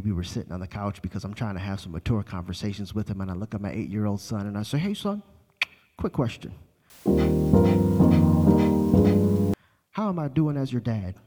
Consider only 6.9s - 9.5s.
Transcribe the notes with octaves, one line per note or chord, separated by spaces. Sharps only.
D#2 D#3 G3 C4 F4
G2 F3 C4 F4 A#4
F2 D#3 A#3
G3 A#3 D#4
G2 F3 G#3 D4